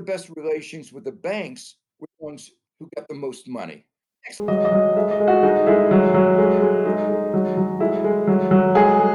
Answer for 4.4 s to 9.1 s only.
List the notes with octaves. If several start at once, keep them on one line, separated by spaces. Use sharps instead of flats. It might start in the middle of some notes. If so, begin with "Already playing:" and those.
Already playing: G#3
F#3 D#5
D#5
F#3
G#3 E5
D#5
G#3
F#4
G#3 D#4
G#3 E4
F#3
F#3
G#3
G#3
G#3 D#4
G#3
F#3
F#3
G#3 E4
G#3
F#3
F#3
G#3 G#4
G#3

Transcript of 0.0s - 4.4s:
best relations with the banks were the ones who got the most money. That's